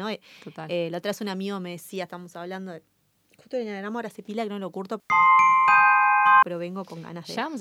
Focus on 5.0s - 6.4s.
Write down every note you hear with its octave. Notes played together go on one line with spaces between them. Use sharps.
A5 C6 D#6 C7
D7
G#5 B5 D#6 G6 D#7
C6 D#6 G6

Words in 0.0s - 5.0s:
¿no? Eh, Total. eh, la otra vez un amigo me decía, estamos hablando de. Justo el enneagrama ahora se pila que no lo curto,